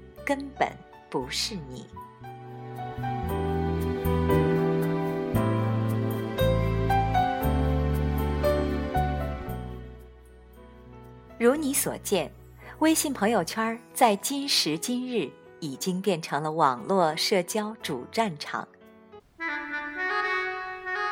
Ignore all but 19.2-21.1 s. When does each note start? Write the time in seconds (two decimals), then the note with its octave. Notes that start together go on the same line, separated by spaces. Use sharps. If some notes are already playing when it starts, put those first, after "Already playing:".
19.40 E4
19.48 D4
19.72 D4
19.97 F#4
20.10 G#4
20.23 F#4
20.85 F#4
20.95 G#4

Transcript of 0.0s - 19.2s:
根本不是你。如你所见，微信朋友圈在今时今日已经变成了网络社交主战场。